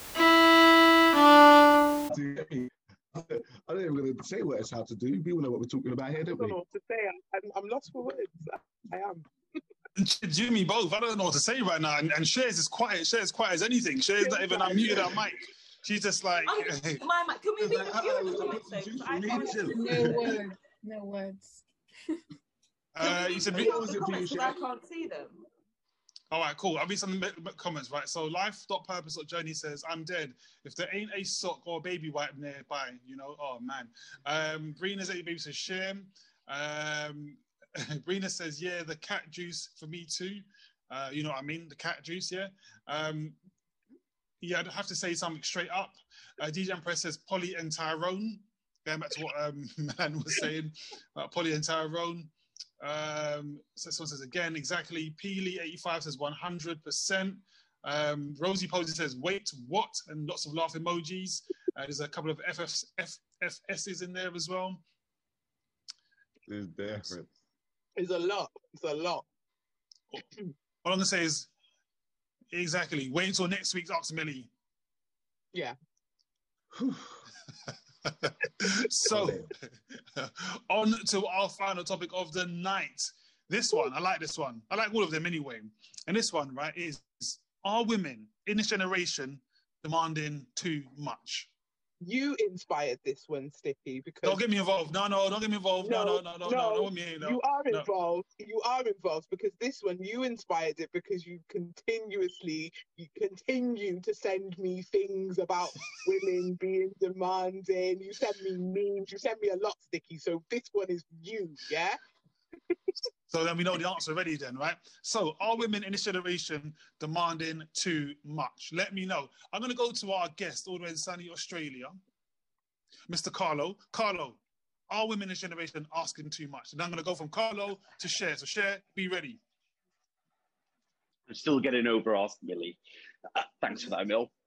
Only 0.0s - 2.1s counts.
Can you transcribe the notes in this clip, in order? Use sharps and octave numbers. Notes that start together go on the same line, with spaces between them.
E4
D4